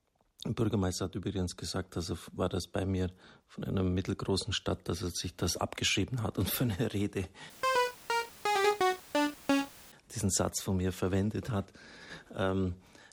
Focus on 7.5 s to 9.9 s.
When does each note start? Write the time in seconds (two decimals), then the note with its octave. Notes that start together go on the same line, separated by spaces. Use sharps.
7.63 C5
7.75 B4
8.10 A#4
8.45 G#4
8.56 G4
8.65 G#4
8.81 F#4
9.15 D4
9.49 C#4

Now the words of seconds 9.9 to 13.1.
diesen Satz von mir verwendet hat. Ähm,